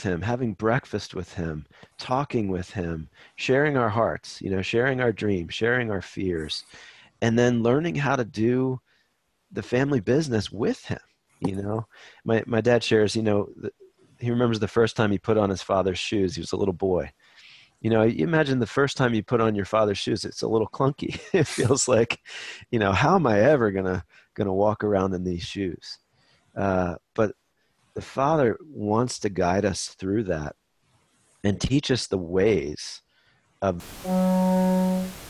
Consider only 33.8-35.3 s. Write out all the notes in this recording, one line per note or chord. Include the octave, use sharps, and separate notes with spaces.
F#3